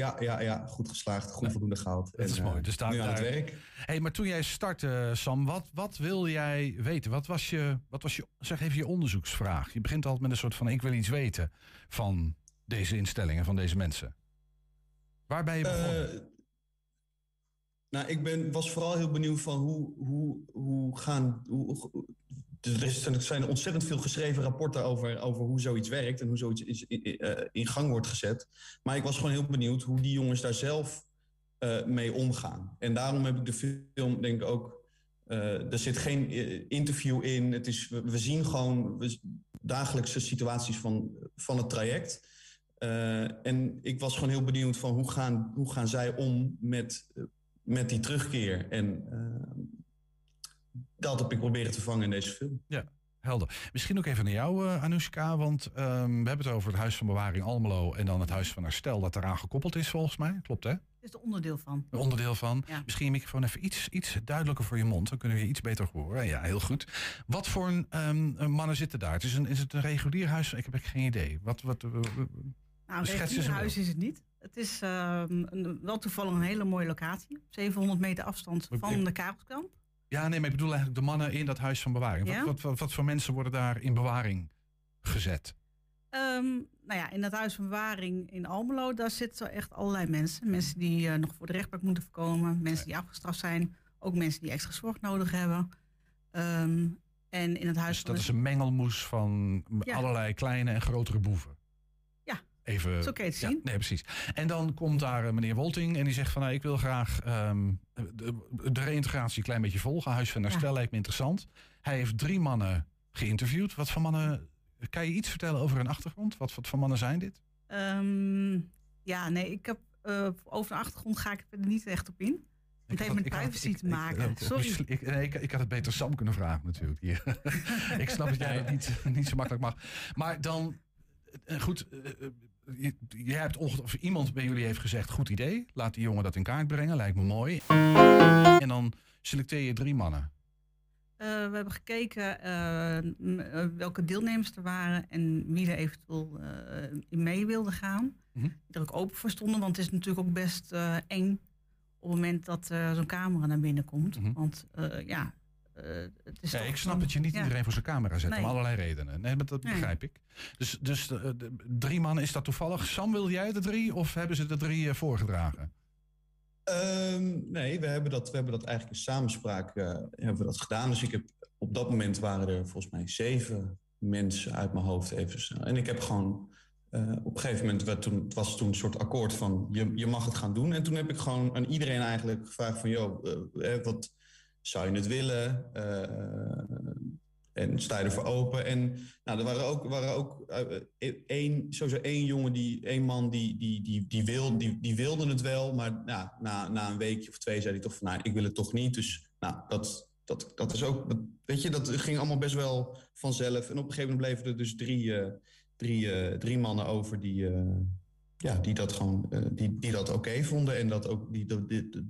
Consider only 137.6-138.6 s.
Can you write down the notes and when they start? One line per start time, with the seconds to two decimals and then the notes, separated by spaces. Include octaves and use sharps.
137.70 D#3
137.95 G#3 C4 F4
138.20 E3
138.45 F4